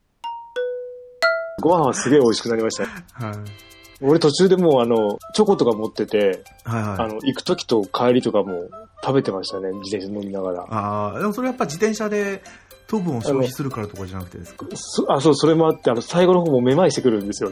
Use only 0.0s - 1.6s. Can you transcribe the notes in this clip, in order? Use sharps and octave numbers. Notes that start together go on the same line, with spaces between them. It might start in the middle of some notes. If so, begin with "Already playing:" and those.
A#5
B4
E5 E6 F6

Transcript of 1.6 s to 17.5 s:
ご飯はすげえ美味しくなりました。はい。俺途中でもうあの、チョコとか持ってて、はいはい。あの、行く時と帰りとかも食べてましたね。自転車乗りながら。ああ、でもそれやっぱ自転車で糖分を消費するからとかじゃなくてですか？そあ、そう、それもあって、あの、最後の方もめまいしてくるんですよ。